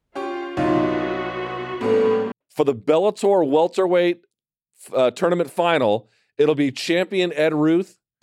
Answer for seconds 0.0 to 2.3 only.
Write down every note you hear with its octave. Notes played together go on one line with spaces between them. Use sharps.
C#4 F4 G4 C#6
C2 F#3 B3 D#4 F4 F#4
A2 G3 A#3 B3 C#4 A4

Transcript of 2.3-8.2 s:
for the Bellator welterweight uh, tournament final, it'll be champion Ed Ruth